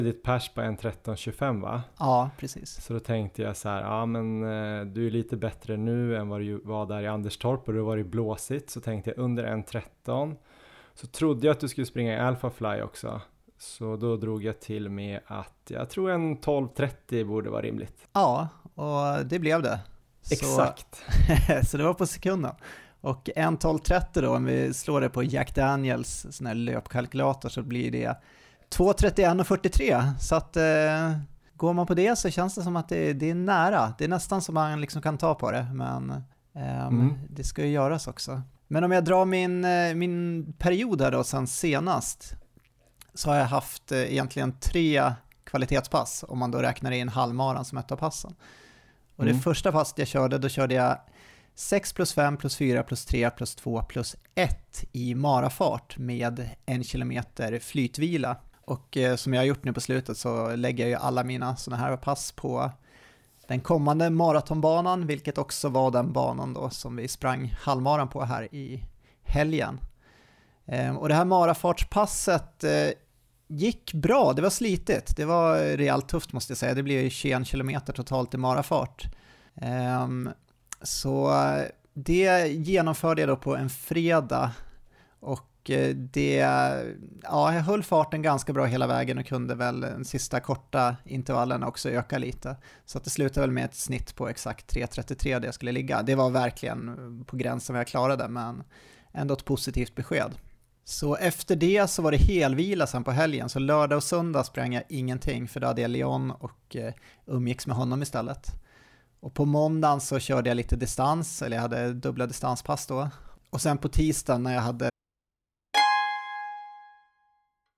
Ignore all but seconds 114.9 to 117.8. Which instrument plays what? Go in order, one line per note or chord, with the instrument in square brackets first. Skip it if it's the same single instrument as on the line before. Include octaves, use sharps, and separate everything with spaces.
[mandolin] G#5 C6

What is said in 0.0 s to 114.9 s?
ju ditt pers på 1.13.25 va? Ja, precis. Så då tänkte jag så här, ja men eh, du är lite bättre nu än vad du var där i Anderstorp och det var ju blåsigt så tänkte jag under 1.13 så trodde jag att du skulle springa i Alphafly också så då drog jag till med att jag tror en 12.30 borde vara rimligt. Ja, och det blev det. Exakt. Så, så det var på sekunden. Och 1.12.30 då, om vi slår det på Jack Daniels sån här löpkalkylator så blir det 2.31.43. Så att eh, går man på det så känns det som att det, det, är nära. Det är nästan som man liksom kan ta på det, men eh, mm. det ska ju göras också. Men om jag drar min, eh, min period här då sen senast så har jag haft eh, egentligen tre kvalitetspass om man då räknar in halvmaran som ett av passen. Och det mm. första passet jag körde, då körde jag 6 plus 5 plus 4 plus 3 plus 2 plus 1 i marafart med en kilometer flytvila. Och eh, som jag har gjort nu på slutet så lägger jag ju alla mina sådana här pass på den kommande maratonbanan, vilket också var den banan då som vi sprang halvmaran på här i helgen. Eh, och det här marafartspasset eh, gick bra, det var slitigt. Det var rejält tufft måste jag säga. Det blev 21 km totalt i marafart. Ehm, så eh, det genomförde jag då på en fredag och eh, det, ja, jag höll farten ganska bra hela vägen och kunde väl den sista korta intervallen också öka lite. Så att det slutade väl med ett snitt på exakt 3.33 där jag skulle ligga. Det var verkligen på gränsen vad jag klarade, men ändå ett positivt besked. Så efter det så var det helvila sen på helgen, så lördag och söndag sprang jag ingenting för då hade jag Leon och eh, umgicks med honom istället. Och på måndagen så körde jag lite distans, eller jag hade dubbla distanspass då. Och sen på tisdagen när jag hade